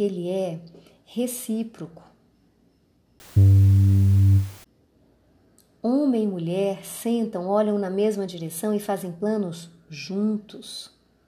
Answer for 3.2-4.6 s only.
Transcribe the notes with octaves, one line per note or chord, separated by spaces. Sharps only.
G2